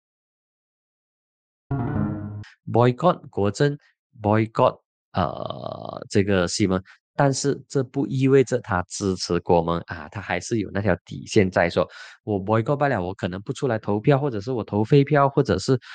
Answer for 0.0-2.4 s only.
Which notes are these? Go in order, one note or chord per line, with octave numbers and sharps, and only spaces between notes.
C#3
A#2
D3
G#2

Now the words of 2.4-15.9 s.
boycott 国政，boycott。呃，这个西蒙，但是这不意味着他支持国盟啊，他还是有那条底线在说，我 boycott 不了，我可能不出来投票，或者是我投废票，或者是